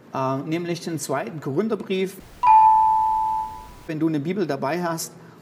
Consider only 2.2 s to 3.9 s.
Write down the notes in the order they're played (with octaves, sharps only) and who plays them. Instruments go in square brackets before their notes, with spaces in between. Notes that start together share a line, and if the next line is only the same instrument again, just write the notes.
[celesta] A5 B5